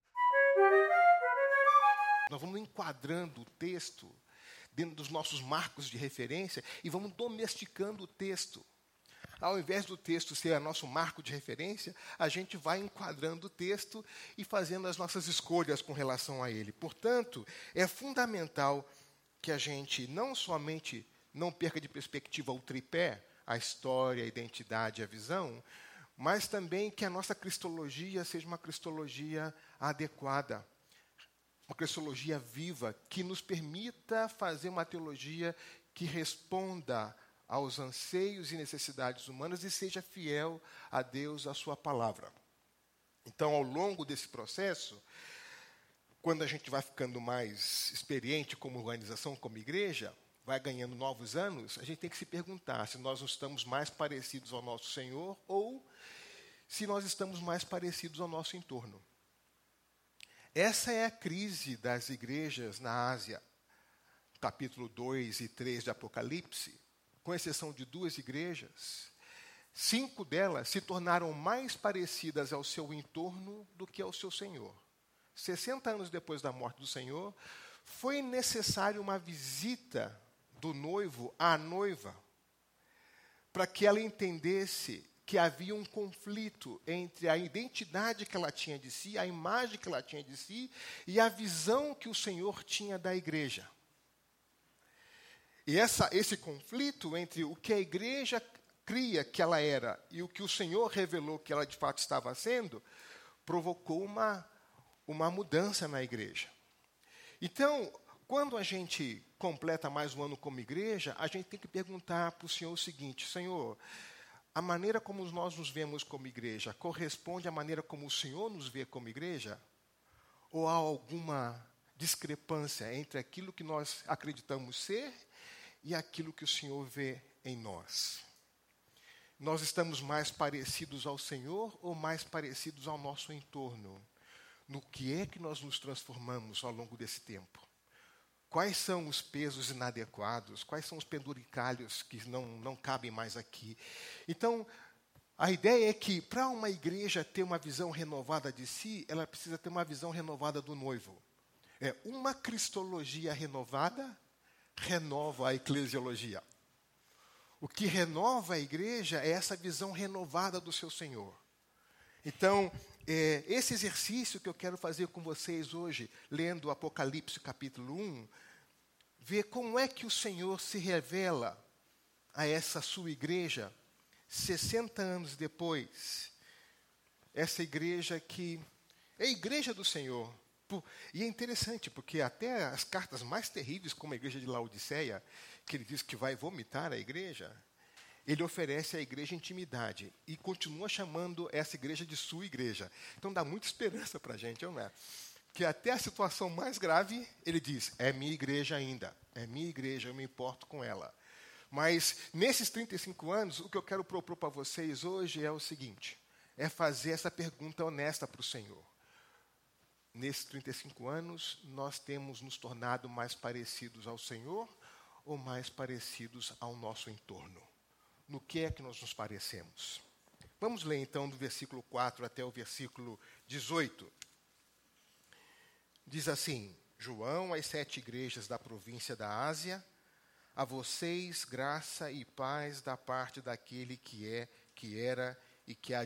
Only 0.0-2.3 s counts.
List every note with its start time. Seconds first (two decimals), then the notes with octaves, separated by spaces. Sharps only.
0.15 B5
0.31 C#5
0.55 G4
0.70 D#5
0.89 F5
1.20 B4
1.35 C#5
1.49 C#5
1.65 D6
1.81 G#5
1.97 G#5